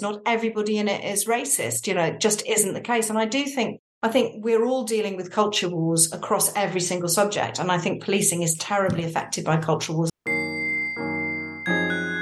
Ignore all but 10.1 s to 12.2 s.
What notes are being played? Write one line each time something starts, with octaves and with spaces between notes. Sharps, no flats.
F#2 D#3 A#3 C7
F#2 D#3 A#3
F#2 F3 C4 D#4 G#4 G#6
F#6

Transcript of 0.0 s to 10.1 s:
Not everybody in it is racist. You know, it just isn't the case. And I do think, I think we're all dealing with culture wars across every single subject. And I think policing is terribly affected by culture wars.